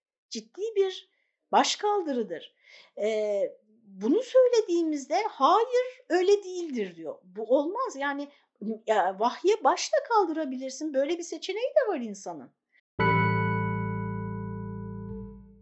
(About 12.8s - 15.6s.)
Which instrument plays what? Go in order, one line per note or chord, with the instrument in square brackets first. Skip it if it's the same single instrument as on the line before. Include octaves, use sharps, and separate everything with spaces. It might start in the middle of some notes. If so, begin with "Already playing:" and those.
[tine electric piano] A1 G3 A4 B5 F#6 C#7